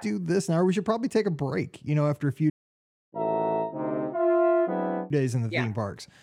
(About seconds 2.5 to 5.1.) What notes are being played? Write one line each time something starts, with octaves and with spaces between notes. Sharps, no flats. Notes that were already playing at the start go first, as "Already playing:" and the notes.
A1 D#3 F#4 A4 E5 A#5
D2 C3 D#4
F4 E5
F#3 G#3 B3 C4 D4 E4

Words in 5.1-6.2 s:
days in the Yeah. theme parks.